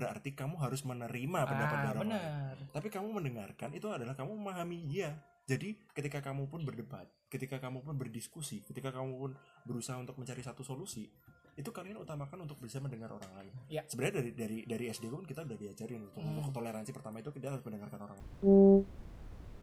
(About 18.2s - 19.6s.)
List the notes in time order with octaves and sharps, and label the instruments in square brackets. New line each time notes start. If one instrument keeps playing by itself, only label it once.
[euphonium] G3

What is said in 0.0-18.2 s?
berarti kamu harus menerima pendapat ah, dari orang lain. benar. Tapi kamu mendengarkan itu adalah kamu memahami dia. Jadi ketika kamu pun berdebat ketika kamu pun berdiskusi ketika kamu pun berusaha untuk mencari satu solusi itu kalian utamakan untuk bisa mendengar orang lain Ya. sebenarnya dari dari dari SD pun kita udah diajarin untuk, Hmm. untuk toleransi pertama itu kita harus mendengarkan orang